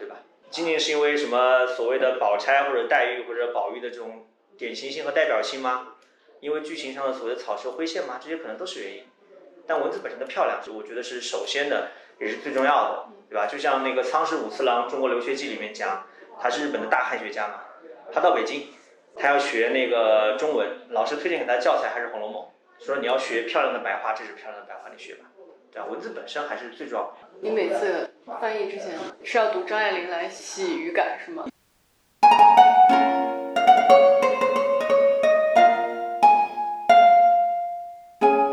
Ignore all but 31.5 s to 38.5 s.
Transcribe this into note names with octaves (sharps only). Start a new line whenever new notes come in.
G#5
A#5
G#5
F#5
C#4 F4 A#4
F5
F#5
F5
C#5
C5
C5
C#5
D#5
C#5
D#5
F4 A#4 F5
G#5
F5
C#4 G#4 G#5